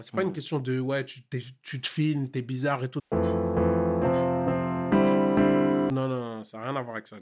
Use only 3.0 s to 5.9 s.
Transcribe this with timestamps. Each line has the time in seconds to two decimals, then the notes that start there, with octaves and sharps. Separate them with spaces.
3.12 F2 E3 A3
3.56 F2 E3 A3
4.02 C3 F3 C4
4.47 C3 F3 C4
4.92 D3 G3 C4 E4
5.37 D3 G3 C4 E4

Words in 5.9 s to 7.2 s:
Non, non, non, ça n'a rien à voir avec ça.